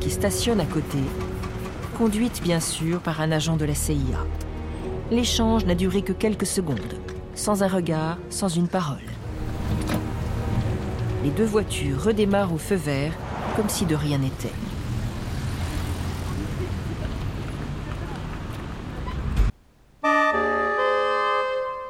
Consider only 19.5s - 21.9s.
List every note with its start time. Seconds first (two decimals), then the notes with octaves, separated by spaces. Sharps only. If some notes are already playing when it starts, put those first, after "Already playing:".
20.04 D4 D#5 A5 D6
20.33 D#2 G#4 D5
20.78 C5